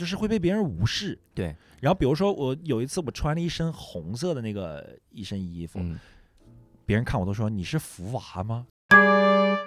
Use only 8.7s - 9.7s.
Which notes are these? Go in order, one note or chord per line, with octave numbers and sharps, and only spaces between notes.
G3 G#4 D5 D6 G#6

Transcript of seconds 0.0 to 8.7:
就是会被别人无视。对。然后比如说我有一次我穿了一身红色的那个一身衣服，嗯别人看我都说你是福娃吗？